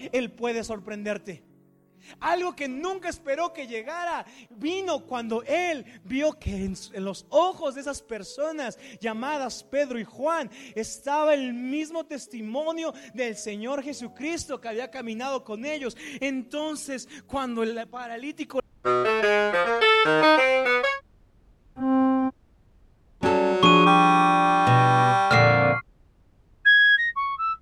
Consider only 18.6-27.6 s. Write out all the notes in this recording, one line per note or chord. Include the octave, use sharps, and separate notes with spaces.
B2
A3
G#3
F3
A#3
A4
D#3
D#4
C4
B3
C#5
C4
F#3 G3 C#4 A4
F3 D4 G#4 C#6 D#7
G3 D6
B2
F2 A#2 D3 F6 C7
G#6
A#6
C#6
E6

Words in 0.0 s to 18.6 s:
Él puede sorprenderte. Algo que nunca esperó que llegara vino cuando él vio que en, los ojos de esas personas llamadas Pedro y Juan estaba el mismo testimonio del Señor Jesucristo que había caminado con ellos. Entonces cuando el paralítico